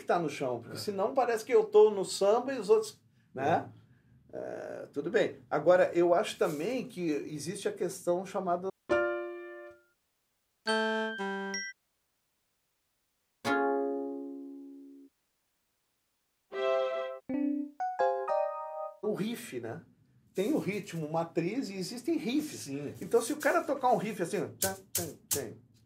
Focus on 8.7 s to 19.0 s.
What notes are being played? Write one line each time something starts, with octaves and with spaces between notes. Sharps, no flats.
F4 D5 F6
A3 G6 G7
G3
B6
C#4 F4 G#4 C#5
G4 C5 E5
C4 D4
F#5
G4 C5 F5 G#5
D5 D#5 G5 A#5 D#6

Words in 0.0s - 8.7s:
estar no chão, porque senão parece que eu estou no samba e os outros, né? É, tudo bem. Agora, eu acho também que existe a questão chamada